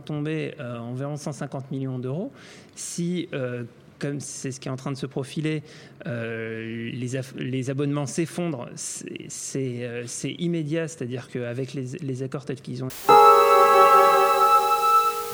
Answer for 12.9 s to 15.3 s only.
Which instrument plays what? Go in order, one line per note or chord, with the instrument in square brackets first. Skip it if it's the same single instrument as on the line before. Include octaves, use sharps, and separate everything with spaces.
[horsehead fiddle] G4 C#5 [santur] G#4 [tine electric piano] A#4 A5 [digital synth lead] E6